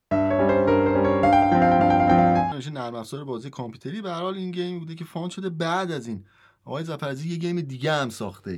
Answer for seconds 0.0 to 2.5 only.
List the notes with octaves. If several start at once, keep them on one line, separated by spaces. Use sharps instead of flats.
G2 E5
C#5
G3 C#4
C5
G2 A#4
C5
G3 C#4
C#5
G2 F5
G5
F5
F3 C4 G5
F5
G5
G2 F5
G5
F5
F3 C4 G5
F5
G#5